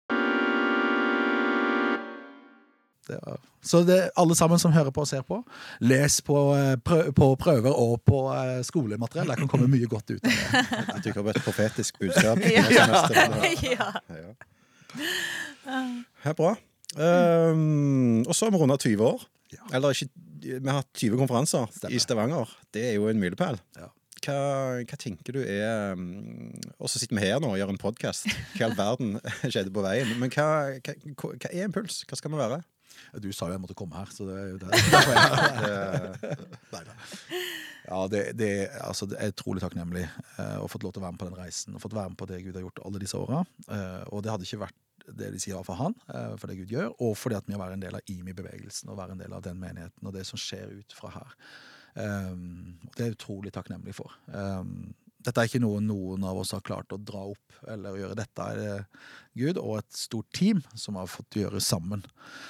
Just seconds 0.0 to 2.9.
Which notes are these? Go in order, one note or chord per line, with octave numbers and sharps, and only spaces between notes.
A#3 B3 C#4 D4 F4 G4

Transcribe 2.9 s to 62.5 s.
Det var, så det, alle sammen som hører på og ser på, les på, eh, prø, på prøver og på eh, skolemateriell. Det kan komme mye godt ut av det. Jeg tykker har et profetisk budskap. Ja. ja. ja. Ja. Bra. Um, og så har vi runda 20 år. Eller ikke, vi har hatt 20 konferanser Stemmer. i Stavanger. Det er jo en milepæl. Ja. Hva, hva tenker du er um, Og så sitter vi her nå og gjør en podkast. Hva i all verden skjedde på veien? Men hva, hva, hva er impuls? Hva skal vi være? Du sa jo jeg måtte komme her, så det er jo det. Ja, det, det, altså, det er utrolig takknemlig eh, å fått lov til å være med på den reisen. Og fått være med på det Gud har gjort alle disse åra. Eh, og det hadde ikke vært det de sier ja for han, eh, for det Gud gjør, og fordi at vi har vært en del av IMI-bevegelsen og være en del av den menigheten og det som skjer ut fra her. Um, det er jeg utrolig takknemlig for. Um, dette er ikke noe noen av oss har klart å dra opp eller gjøre. Dette er det Gud og et stort team som har fått gjøre sammen.